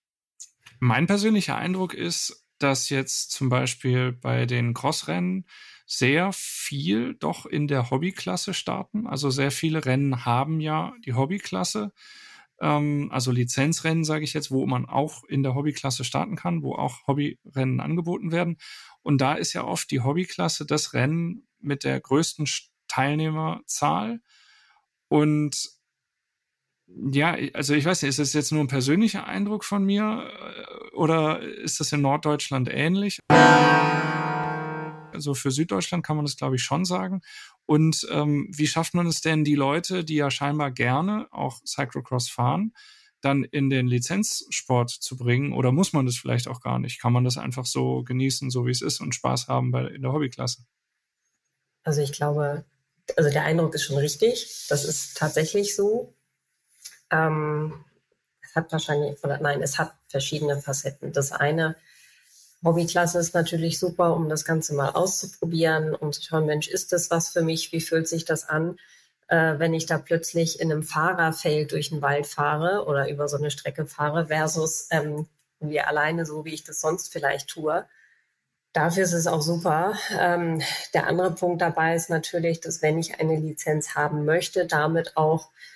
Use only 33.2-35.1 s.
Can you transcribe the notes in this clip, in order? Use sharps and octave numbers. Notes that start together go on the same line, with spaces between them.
D3 D#3 F3 A3 B3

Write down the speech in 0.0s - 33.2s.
Mein persönlicher Eindruck ist, dass jetzt zum Beispiel bei den Crossrennen sehr viel doch in der Hobbyklasse starten. Also sehr viele Rennen haben ja die Hobbyklasse, ähm, also Lizenzrennen, sage ich jetzt, wo man auch in der Hobbyklasse starten kann, wo auch Hobbyrennen angeboten werden. Und da ist ja oft die Hobbyklasse das Rennen mit der größten Teilnehmerzahl. Und ja, also ich weiß nicht, ist das jetzt nur ein persönlicher Eindruck von mir äh, oder ist das in Norddeutschland ähnlich?